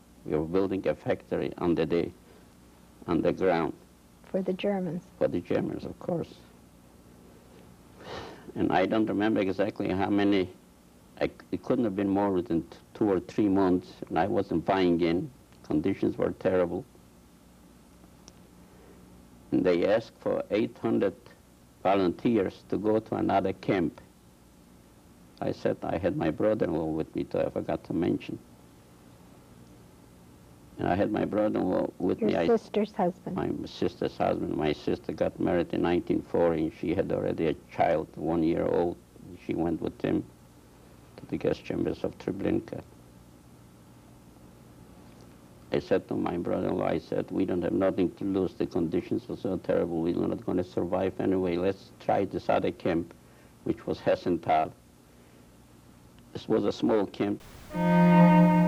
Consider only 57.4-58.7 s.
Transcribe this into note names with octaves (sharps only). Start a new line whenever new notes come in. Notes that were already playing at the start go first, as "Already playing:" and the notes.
F3 D#4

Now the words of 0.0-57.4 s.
We were building a factory under the underground for the Germans. for the Germans, of course. And I don't remember exactly how many. I, it couldn't have been more than two or three months, and I wasn't buying in. Conditions were terrible. And they asked for 800 volunteers to go to another camp. I said I had my brother-in-law with me, too, I forgot to mention. And I had my brother-in-law with Your me. I, sister's husband. my sister's husband. My sister got married in 1940, and she had already a child, one year old. She went with him to the gas chambers of Treblinka. I said to my brother-in-law, I said, we don't have nothing to lose. The conditions were so terrible. We're not going to survive anyway. Let's try this other camp, which was Hessenthal. This was a small camp.